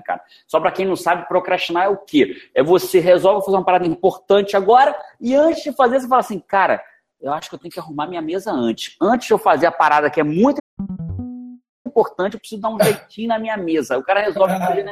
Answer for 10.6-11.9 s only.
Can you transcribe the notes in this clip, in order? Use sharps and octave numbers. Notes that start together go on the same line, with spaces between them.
G3
F#3
E3
F#2
B3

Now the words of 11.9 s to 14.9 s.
importante, eu preciso dar um jeitinho na minha mesa. O cara resolve fazer na